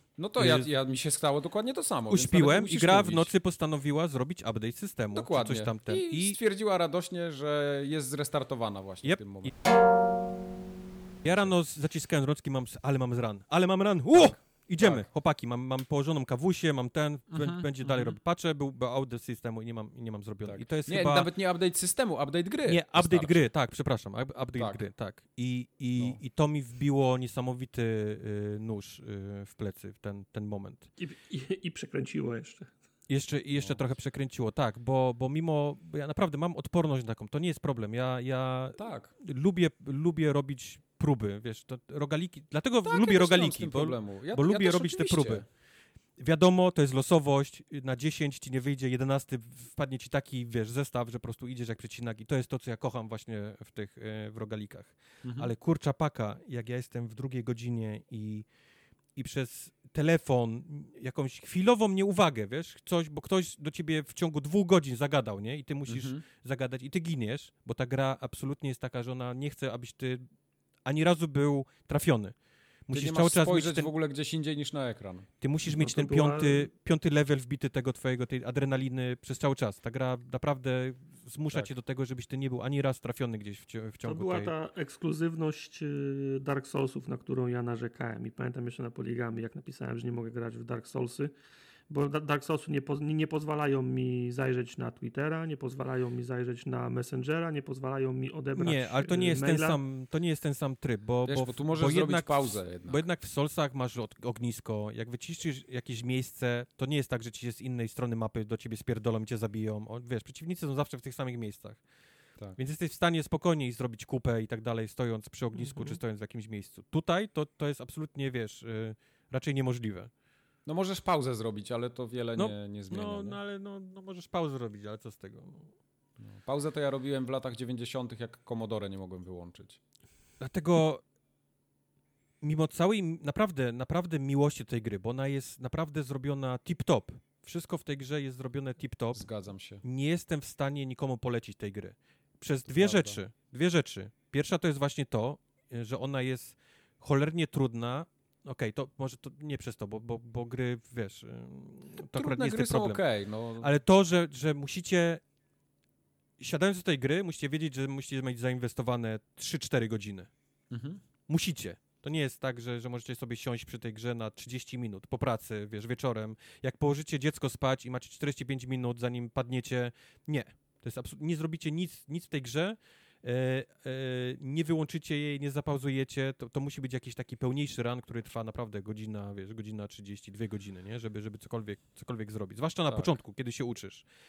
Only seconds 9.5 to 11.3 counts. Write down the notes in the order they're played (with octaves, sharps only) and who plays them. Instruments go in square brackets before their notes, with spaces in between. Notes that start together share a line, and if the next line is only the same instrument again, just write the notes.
[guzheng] F#3 G3 A#3 F4